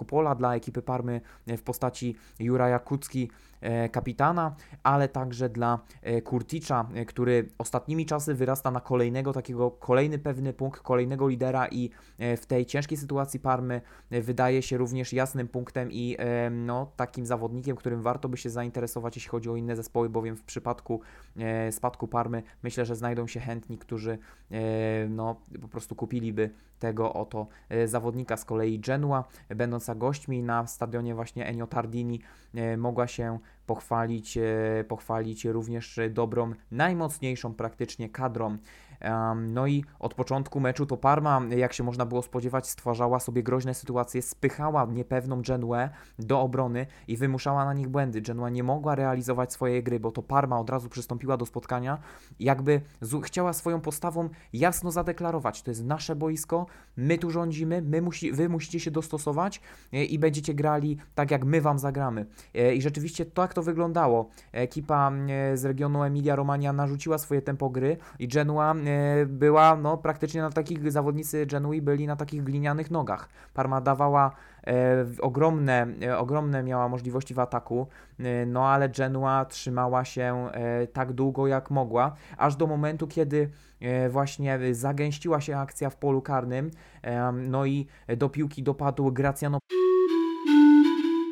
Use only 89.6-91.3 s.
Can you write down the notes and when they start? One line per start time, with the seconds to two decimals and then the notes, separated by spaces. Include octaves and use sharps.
89.71 F#4
90.08 E4
90.46 D4
90.84 E4
90.97 D4
91.02 E4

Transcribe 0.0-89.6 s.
pola, dla ekipy Parmy w postaci Juraja Kucki, kapitana, ale także dla Kurticza, który ostatnimi czasy wyrasta na kolejnego takiego, kolejny pewny punkt, kolejnego lidera i w tej ciężkiej sytuacji Parmy wydaje się również jasnym punktem i no, takim zawodnikiem, którym warto by się zainteresować, jeśli chodzi o inne zespoły, bowiem w przypadku spadku Parmy myślę, że znajdą się chętni, którzy no, po prostu kupiliby tego oto zawodnika. Z kolei Genua, będąca gośćmi na stadionie właśnie Ennio Tardini, mogła się pochwalić, pochwalić również dobrą, najmocniejszą praktycznie kadrą. No i od początku meczu to Parma, jak się można było spodziewać, stwarzała sobie groźne sytuacje, spychała niepewną Genuę do obrony i wymuszała na nich błędy. Genua nie mogła realizować swojej gry, bo to Parma od razu przystąpiła do spotkania, jakby chciała swoją postawą jasno zadeklarować, to jest nasze boisko, my tu rządzimy, my musi, wy musicie się dostosować e, i będziecie grali tak, jak my wam zagramy. E, I rzeczywiście tak to wyglądało. Ekipa e, z regionu Emilia-Romagna narzuciła swoje tempo gry i Genua była no, praktycznie na takich, zawodnicy Genui byli na takich glinianych nogach. Parma dawała e, ogromne, e, ogromne miała możliwości w ataku, e, no ale Genua trzymała się e, tak długo jak mogła, aż do momentu, kiedy właśnie zagęściła się akcja w polu karnym, e, no i do piłki dopadł Graziano